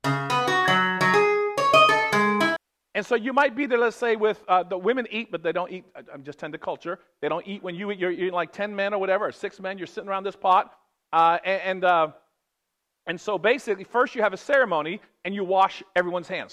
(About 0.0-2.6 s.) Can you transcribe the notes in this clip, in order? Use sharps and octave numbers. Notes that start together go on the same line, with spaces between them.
C#3
B3
F#4
F#3
F#3
G#4
C#5
D#5
A4
G#3
E4